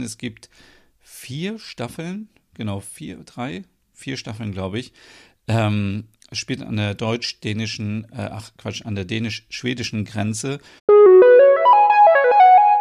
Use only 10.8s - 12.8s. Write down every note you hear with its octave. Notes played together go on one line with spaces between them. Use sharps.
G#4
F#4
B4
C#5
E5
B5
G#5
G#5
E5
C#5
B4
G#5
F#5
G#5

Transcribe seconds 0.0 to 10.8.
Es gibt vier Staffeln, genau, vier, drei, vier Staffeln, glaube ich. Ähm, spielt an der deutsch-dänischen, äh, ach Quatsch, an der dänisch-schwedischen Grenze.